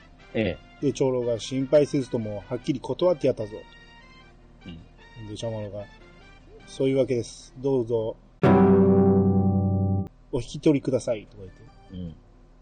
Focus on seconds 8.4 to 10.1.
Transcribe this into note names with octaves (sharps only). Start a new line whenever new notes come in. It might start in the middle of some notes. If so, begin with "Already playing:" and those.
G2 C3 E3 F#3 G3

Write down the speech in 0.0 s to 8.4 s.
ええ。で、長老が心配せずとも、はっきり断ってやったぞ。うん。で、チャモロが、そういうわけです。どうぞ、